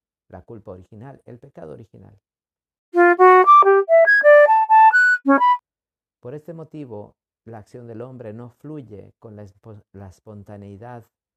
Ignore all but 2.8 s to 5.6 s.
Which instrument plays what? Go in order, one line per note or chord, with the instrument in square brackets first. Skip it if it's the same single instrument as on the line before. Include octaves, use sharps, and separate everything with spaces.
[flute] F4
F#4
D6
G4
E5
G#6
D5
A5
A5
F#6
C#4
B5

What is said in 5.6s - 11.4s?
Por este motivo, la acción del hombre no fluye con la, espontaneidad